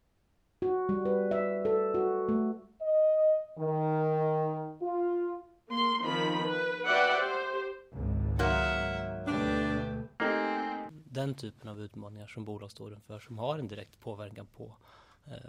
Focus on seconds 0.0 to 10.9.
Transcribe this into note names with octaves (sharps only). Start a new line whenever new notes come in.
F#4
G3
B4
E5
A4
F#4
A3
D#5
D#3
F4
A#3 C6
D#3 F3 C4 B5
B4
F#4 B4 D5 E5 F#5 G5
G4 C5
G#1 C#2
G#2 F#3 A#3 E5 F#5
D2 B2 A3 D4 G4 B4
A3 A#3 C4 D#4 G4 G#5